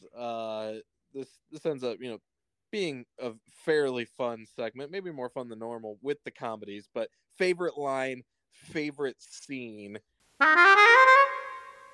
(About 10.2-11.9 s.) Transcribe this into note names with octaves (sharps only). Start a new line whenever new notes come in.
C#4
D#4
F4
G4
G#4
A#4
C5
C5
C#5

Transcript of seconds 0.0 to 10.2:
Uh, this this ends up, you know, being a fairly fun segment, maybe more fun than normal with the comedies, but favorite line, favorite scene.